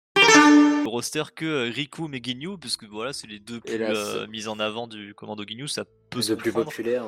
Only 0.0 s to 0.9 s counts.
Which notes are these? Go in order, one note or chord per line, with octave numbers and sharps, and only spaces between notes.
G4
A#4
A4
D4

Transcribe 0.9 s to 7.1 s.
roster que Riku et Ginyu parce que voilà c'est les deux plus euh, mis en avant du commando Ginyu ça peut se Le plus populaire.